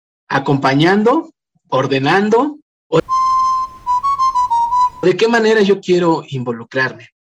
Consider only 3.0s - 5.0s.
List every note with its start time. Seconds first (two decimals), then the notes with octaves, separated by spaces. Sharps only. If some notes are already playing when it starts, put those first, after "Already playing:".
3.09 C6
3.87 B5
4.03 C#6
4.18 C6
4.34 B5
4.50 A#5
4.71 B5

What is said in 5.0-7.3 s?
de qué manera yo quiero involucrarme?